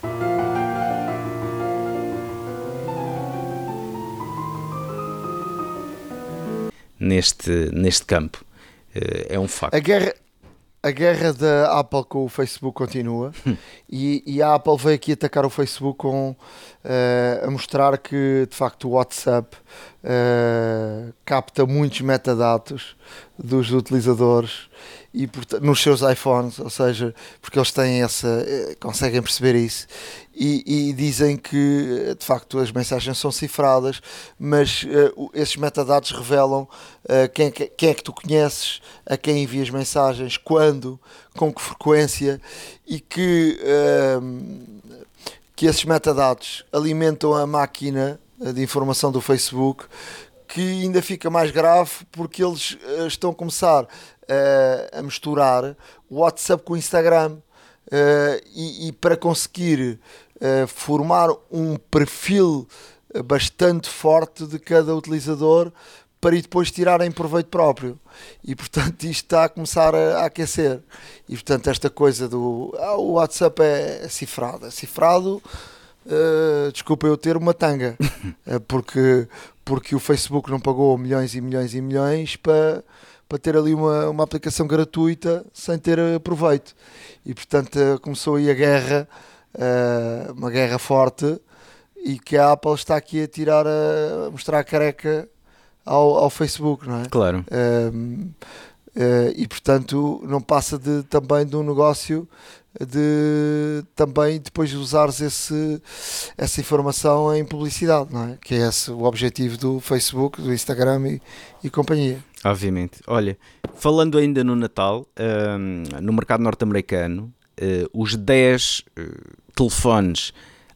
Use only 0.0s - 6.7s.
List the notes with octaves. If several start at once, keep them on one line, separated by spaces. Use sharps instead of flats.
A#2 E5
F3 F5
A#2 F#5
A#3 G5
F3 F5
F#5
D4
A#2 E5
A#2
A#2
F3 F5
A#3
F5
D4
A#2
A#2
B3
C3
E3
A5
C3 G#5
G5
C#4 F#5
F3 G5
F3 G5
A3 A5
A2
A#5
A2
D#3 B5
D#3 C6
D#3 C6
C4 D6
G#3 E6
D#6
D#4
F3 D#6
F3 D#6
D#4 D#6
D4
D4
B3
E3
A3